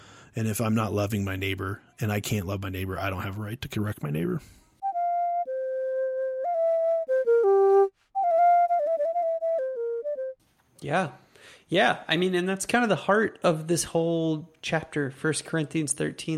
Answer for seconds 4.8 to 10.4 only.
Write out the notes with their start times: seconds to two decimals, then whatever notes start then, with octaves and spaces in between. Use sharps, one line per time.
4.83 G5
4.94 F5
5.47 C5
6.45 F5
6.54 E5
7.08 C5
7.26 A#4
7.44 G4
8.15 G5
8.23 F5
8.31 E5
8.38 F5
8.69 F5
8.79 D5
8.87 E5
8.98 D5
9.05 E5
9.14 F5
9.23 E5
9.41 E5
9.59 C5
9.76 A#4
10.04 D5
10.17 C5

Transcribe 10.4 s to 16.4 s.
Yeah. Yeah, I mean, and that's kind of the heart of this whole chapter, First Corinthians 13.